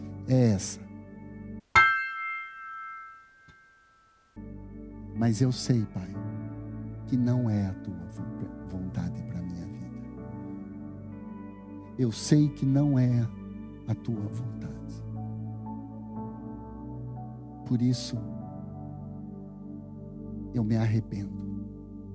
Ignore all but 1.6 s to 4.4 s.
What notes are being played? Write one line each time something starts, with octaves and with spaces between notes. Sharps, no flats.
E6 G6 C7